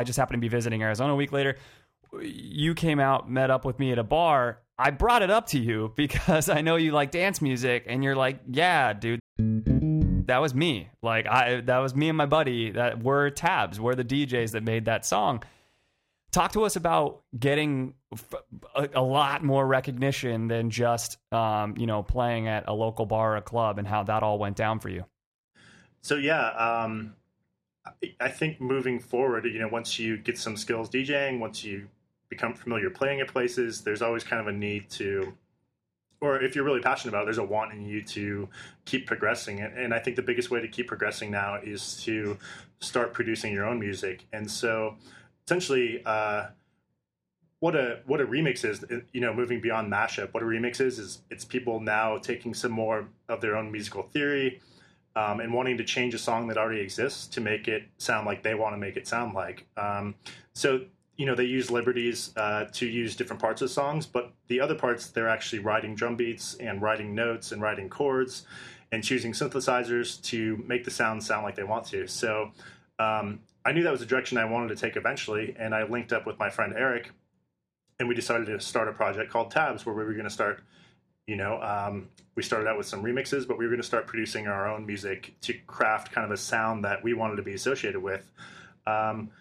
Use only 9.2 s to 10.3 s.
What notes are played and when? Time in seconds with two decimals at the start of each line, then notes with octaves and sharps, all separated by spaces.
9.39 A2
9.66 D2 C3
9.82 D#3
10.01 F1 F#2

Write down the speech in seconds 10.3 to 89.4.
that was me. Like, I that was me and my buddy that were tabs, were the DJs that made that song." Talk to us about getting a lot more recognition than just, um, you know, playing at a local bar or a club, and how that all went down for you. So yeah, um, I think moving forward, you know, once you get some skills DJing, once you become familiar playing at places, there's always kind of a need to, or if you're really passionate about it, there's a want in you to keep progressing. And, and I think the biggest way to keep progressing now is to start producing your own music. And so, essentially, uh, what a what a remix is, you know, moving beyond mashup. What a remix is is it's people now taking some more of their own musical theory um, and wanting to change a song that already exists to make it sound like they want to make it sound like. Um, so you know they use liberties uh, to use different parts of songs, but the other parts they're actually writing drum beats and writing notes and writing chords and choosing synthesizers to make the sound sound like they want to. So um, I knew that was a direction I wanted to take eventually, and I linked up with my friend Eric, and we decided to start a project called Tabs, where we were going to start. You know, um, we started out with some remixes, but we were going to start producing our own music to craft kind of a sound that we wanted to be associated with. Um,